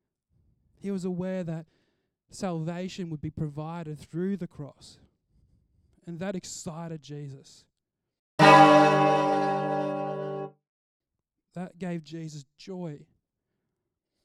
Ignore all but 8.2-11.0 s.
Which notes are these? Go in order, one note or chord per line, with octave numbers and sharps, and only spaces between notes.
D3 G3 C#4